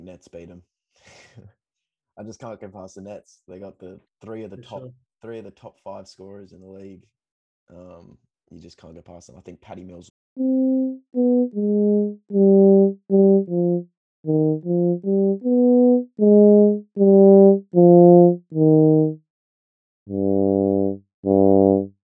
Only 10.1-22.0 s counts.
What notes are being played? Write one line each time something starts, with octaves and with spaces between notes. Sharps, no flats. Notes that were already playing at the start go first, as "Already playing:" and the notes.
C4
B3
G#3
G3
G3
F3
D#3
F3
G3
B3
G#3
G3
F3
D#3
G2
G2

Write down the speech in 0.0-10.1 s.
Nets beat them. I just can't get past the Nets. They got the three of the For top sure. three of the top five scorers in the league. Um, you just can't get past them. I think Patty Mills